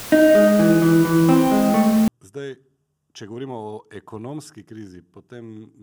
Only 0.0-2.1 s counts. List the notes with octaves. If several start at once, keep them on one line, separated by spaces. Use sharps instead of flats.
D#4
G#3
E3
E3
E3
C4
G#3
A3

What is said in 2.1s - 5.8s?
zdaj, če govorimo o ekonomski krizi, potem